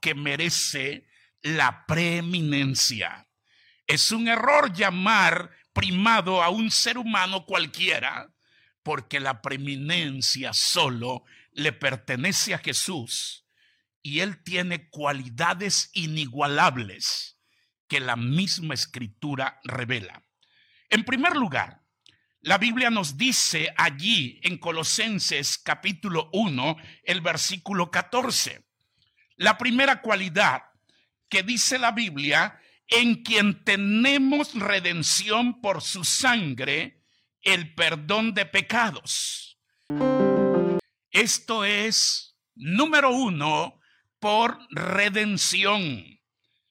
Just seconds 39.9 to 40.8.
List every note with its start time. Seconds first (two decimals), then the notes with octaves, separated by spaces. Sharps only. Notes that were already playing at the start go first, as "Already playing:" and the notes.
Already playing: D3
40.01 C4
40.19 G3
40.36 G3
40.54 F3